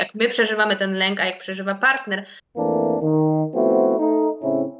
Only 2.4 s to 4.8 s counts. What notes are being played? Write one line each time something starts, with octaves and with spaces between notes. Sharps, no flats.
F2 E3 A3 A#3 C4 D4
D#3
F3 A3 B3 C4 E4 F#4
A3 D#4
A2 C#3 C4 C#4 E4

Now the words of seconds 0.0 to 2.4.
Jak my przeżywamy ten lęk, a jak przeżywa partner,